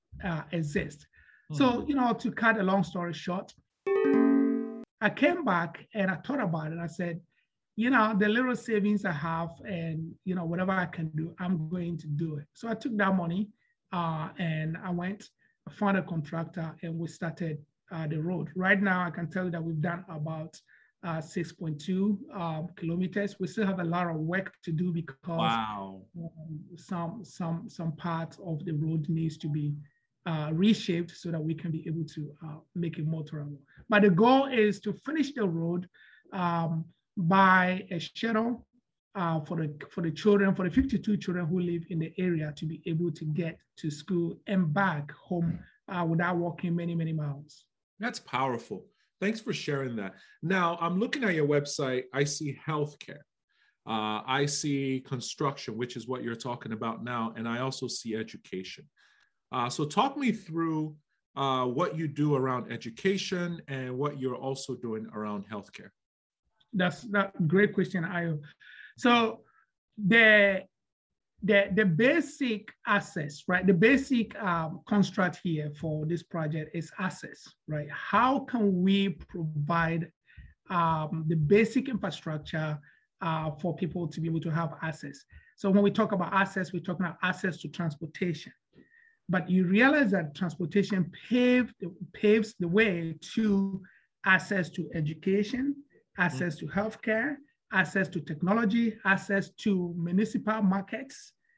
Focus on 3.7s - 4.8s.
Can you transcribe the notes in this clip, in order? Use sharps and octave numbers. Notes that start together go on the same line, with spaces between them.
G4
A4
C#4
A#3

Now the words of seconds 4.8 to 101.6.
i came back and i thought about it i said you know, the little savings I have and, you know, whatever I can do, I'm going to do it. So I took that money uh, and I went, I found a contractor and we started uh, the road. Right now, I can tell you that we've done about uh, 6.2 um, kilometers. We still have a lot of work to do because wow. um, some some some parts of the road needs to be uh, reshaped so that we can be able to uh, make it more tolerable. But the goal is to finish the road um, by a shuttle uh, for the for the children, for the 52 children who live in the area to be able to get to school and back home uh, without walking many, many miles. That's powerful. Thanks for sharing that. Now, I'm looking at your website. I see healthcare. Uh, I see construction, which is what you're talking about now, and I also see education. Uh, so, talk me through uh, what you do around education and what you're also doing around healthcare. That's that great question, Ayo. So the the the basic access, right? The basic um, construct here for this project is access, right? How can we provide um, the basic infrastructure uh, for people to be able to have access? So when we talk about access, we're talking about access to transportation. But you realize that transportation paved, paves the way to access to education, access to healthcare, access to technology, access to municipal markets,